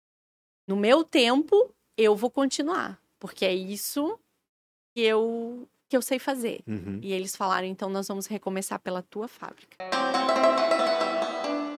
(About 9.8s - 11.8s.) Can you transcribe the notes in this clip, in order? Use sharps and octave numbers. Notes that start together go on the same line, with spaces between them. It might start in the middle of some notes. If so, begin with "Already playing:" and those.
Already playing: F#3
C4 G4
C4 F#5
E5
C4
E5
E3 F#5
E5
B3
F#5
G3 E5
B3
D4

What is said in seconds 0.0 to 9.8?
no meu tempo, eu vou continuar, porque é isso que eu que eu sei fazer. Uhum. E eles falaram, então nós vamos recomeçar pela tua fábrica.